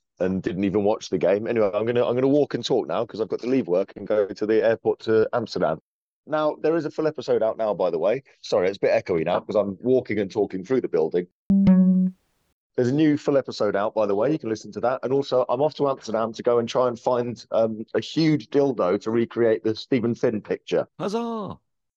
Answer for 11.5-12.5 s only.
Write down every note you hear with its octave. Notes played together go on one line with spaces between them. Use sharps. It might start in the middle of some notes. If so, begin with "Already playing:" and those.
Already playing: G3
F#3